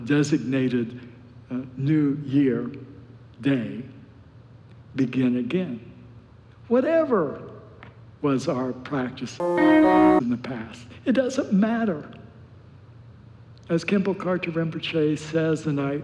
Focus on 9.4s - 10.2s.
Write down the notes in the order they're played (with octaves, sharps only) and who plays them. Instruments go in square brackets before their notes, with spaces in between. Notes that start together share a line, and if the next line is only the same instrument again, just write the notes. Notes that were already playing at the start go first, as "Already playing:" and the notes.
Already playing: [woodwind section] F3
[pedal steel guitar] D#4
[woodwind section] F#3 [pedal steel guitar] D#4